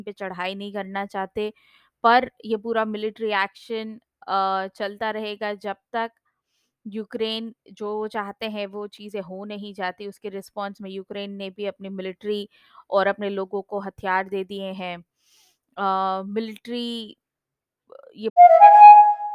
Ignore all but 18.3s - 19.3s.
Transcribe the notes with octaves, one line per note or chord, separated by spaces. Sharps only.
F5
E5
G#5
G#5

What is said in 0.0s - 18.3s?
पे चढ़ाई नहीं करना चाहते। पर ये पूरा मिलिट्री एक्शन चलता रहेगा जब तक यूक्रेन जो चाहते हैं वो चीज़ें हो नहीं जाती। उसके रिस्पॉन्स में यूक्रेन ने भी अपनी मिलिट्री और अपने लोगों को हथियार दे दिए हैं। मिलिट्री ये